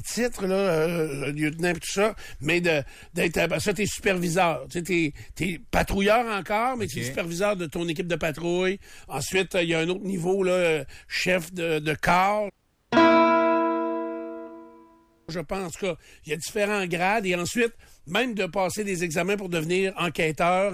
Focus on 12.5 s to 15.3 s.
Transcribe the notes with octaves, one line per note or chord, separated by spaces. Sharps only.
A#3 E4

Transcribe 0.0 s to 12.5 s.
titres, là, euh, lieutenant tout ça, mais de d'être, ça t'es superviseur. T'es, t'es patrouilleur encore, mais Ok. tu es superviseur de ton équipe de patrouille. Ensuite, euh, il y a un autre niveau, là, euh, chef de, de corps,